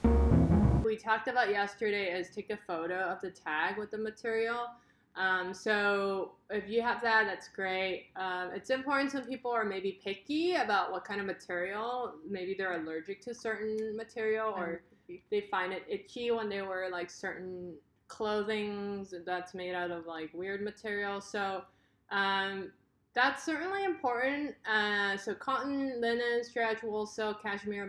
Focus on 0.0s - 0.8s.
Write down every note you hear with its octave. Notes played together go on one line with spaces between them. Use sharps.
C#2 A#3
D#2 A#2 E3 C4
E2 F3 G#3
C2 A#2 C#3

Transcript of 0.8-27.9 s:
we talked about yesterday is take a photo of the tag with the material. Um, so if you have that, that's great. Um, it's important. Some people are maybe picky about what kind of material. Maybe they're allergic to certain material, or they find it itchy when they wear like certain clothing that's made out of like weird material. So um, that's certainly important. Uh, so cotton, linen, stretch, wool, silk, cashmere,